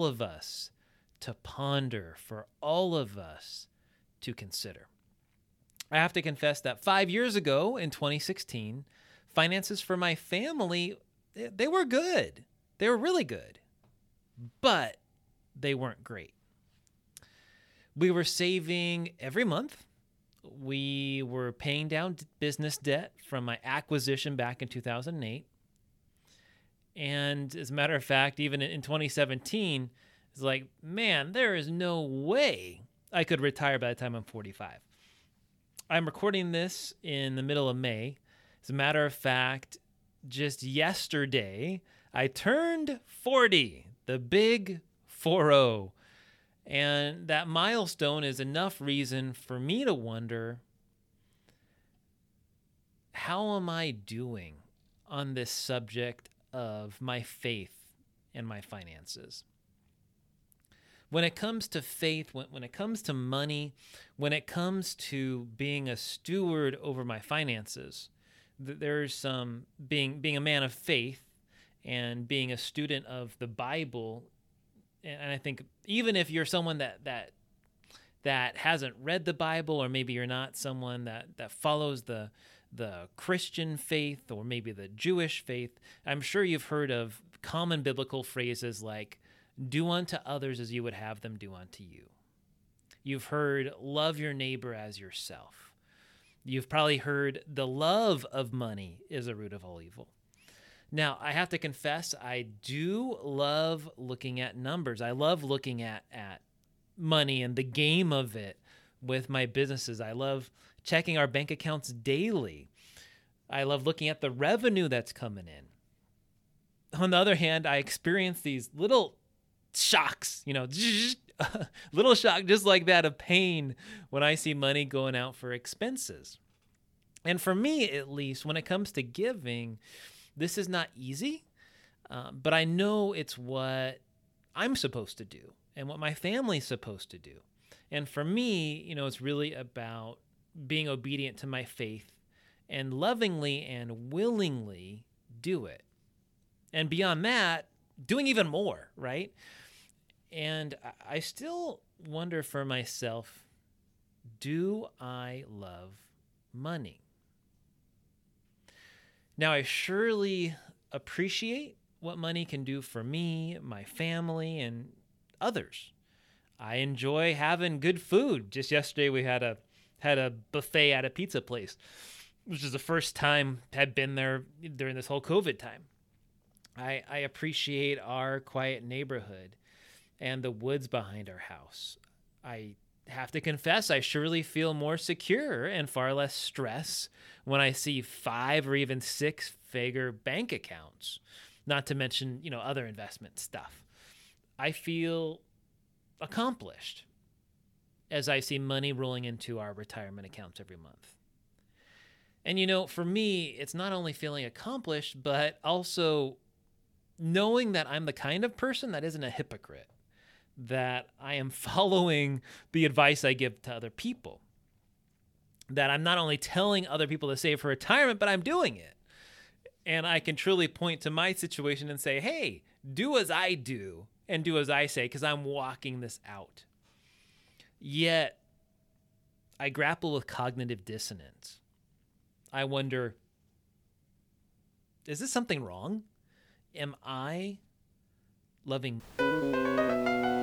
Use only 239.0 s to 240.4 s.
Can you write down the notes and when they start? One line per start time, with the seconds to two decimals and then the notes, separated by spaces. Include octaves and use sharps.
239.19 C#3 B4
239.31 D#3
239.42 C#3
239.53 C3 C5
239.65 C#5
239.78 D#5
239.88 B2 E5
240.06 F5
240.23 F#5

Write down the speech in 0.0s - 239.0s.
of us to ponder, for all of us to consider. I have to confess that five years ago in 2016, finances for my family, they were good. They were really good, but they weren't great. We were saving every month. We were paying down business debt from my acquisition back in 2008. And as a matter of fact, even in 2017, it's like, man, there is no way I could retire by the time I'm 45. I'm recording this in the middle of May. As a matter of fact, just yesterday, I turned 40, the big 4 And that milestone is enough reason for me to wonder how am I doing on this subject of my faith and my finances. When it comes to faith, when, when it comes to money, when it comes to being a steward over my finances, there's some being being a man of faith and being a student of the Bible. And I think even if you're someone that that that hasn't read the Bible, or maybe you're not someone that that follows the the Christian faith or maybe the Jewish faith, I'm sure you've heard of common biblical phrases like, do unto others as you would have them do unto you. You've heard, love your neighbor as yourself. You've probably heard, the love of money is a root of all evil. Now, I have to confess, I do love looking at numbers. I love looking at, at money and the game of it with my businesses. I love checking our bank accounts daily. I love looking at the revenue that's coming in. On the other hand, I experience these little shocks, you know, little shock just like that of pain when I see money going out for expenses. And for me, at least, when it comes to giving, this is not easy, uh, but I know it's what I'm supposed to do and what my family's supposed to do. And for me, you know, it's really about being obedient to my faith and lovingly and willingly do it. And beyond that, doing even more, right? And I still wonder for myself do I love money? Now, I surely appreciate what money can do for me, my family, and others. I enjoy having good food. Just yesterday we had a had a buffet at a pizza place, which is the first time had been there during this whole COVID time. I I appreciate our quiet neighborhood and the woods behind our house. I have to confess, I surely feel more secure and far less stress when I see five or even six figure bank accounts, not to mention, you know, other investment stuff. I feel accomplished as I see money rolling into our retirement accounts every month. And you know, for me, it's not only feeling accomplished, but also knowing that I'm the kind of person that isn't a hypocrite, that I am following the advice I give to other people. That I'm not only telling other people to save for retirement, but I'm doing it. And I can truly point to my situation and say, hey, do as I do and do as I say, because I'm walking this out. Yet, I grapple with cognitive dissonance. I wonder, is this something wrong? Am I loving